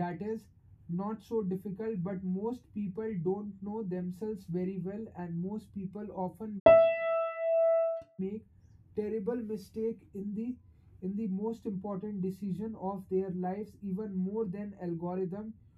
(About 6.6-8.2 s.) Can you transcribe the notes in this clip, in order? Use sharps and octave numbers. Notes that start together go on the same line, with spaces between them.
E5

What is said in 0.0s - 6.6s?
That is not so difficult but most people don't know themselves very well and most people often